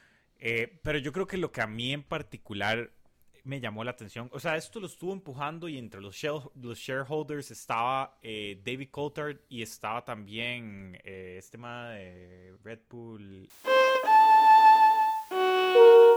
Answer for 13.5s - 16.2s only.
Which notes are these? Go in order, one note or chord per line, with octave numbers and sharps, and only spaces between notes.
C5
A5
F#4
A#4